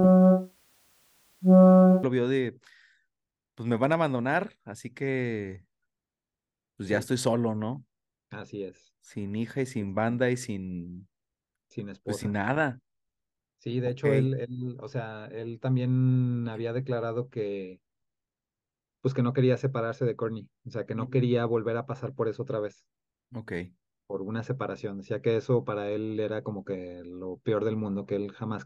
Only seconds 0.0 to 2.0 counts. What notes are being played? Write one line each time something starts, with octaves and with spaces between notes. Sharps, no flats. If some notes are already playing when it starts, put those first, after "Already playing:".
Already playing: F#3
F#3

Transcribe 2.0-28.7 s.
lo vio de, pues me van a abandonar, así que pues ya sí, estoy solo, ¿no? Así es, Sin hija y sin banda y sin, sin pues sin esposa. nada. Sí, de hecho él, él, o sea, él también había declarado que, pues que no quería separarse de Courtney, o sea, que no quería volver a pasar por eso otra vez, ok, por una separación. Decía que eso para él era como que lo peor del mundo, que él jamás